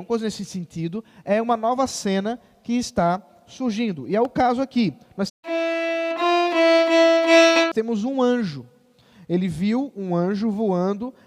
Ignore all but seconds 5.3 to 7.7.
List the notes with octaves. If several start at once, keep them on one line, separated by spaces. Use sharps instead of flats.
E4
F4
E4
E4
E4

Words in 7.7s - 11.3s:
temos um anjo. Ele viu um anjo voando